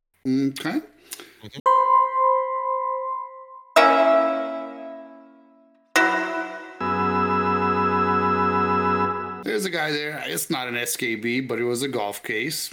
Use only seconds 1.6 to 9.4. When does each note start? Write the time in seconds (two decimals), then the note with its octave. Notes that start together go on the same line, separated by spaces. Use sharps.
1.66 C5 B5 C6
3.76 A#3 C#4 E4 E5
5.96 F#3 E4
6.81 F#2 B3 G#4 E6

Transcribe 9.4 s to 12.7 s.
There's a guy there. It's not an SKB, but it was a golf case.